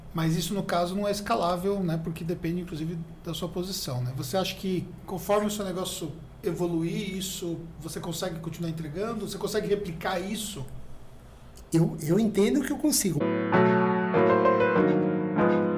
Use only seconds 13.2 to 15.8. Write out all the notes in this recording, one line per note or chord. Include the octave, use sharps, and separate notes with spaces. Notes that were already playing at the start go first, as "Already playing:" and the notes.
Already playing: A2 F#3 B3
B2 F#3 A3
A2 F#3 A#3
C5
C5
B4
G2 D#3 F#3 A#3
G#2 F3 G#3 B3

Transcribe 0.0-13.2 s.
Mas isso, no caso, não é escalável, né? Porque depende, inclusive, da sua posição, né? Você acha que, conforme o seu negócio evoluir isso? Você consegue continuar entregando? Você consegue replicar isso? Eu, eu entendo que eu consigo.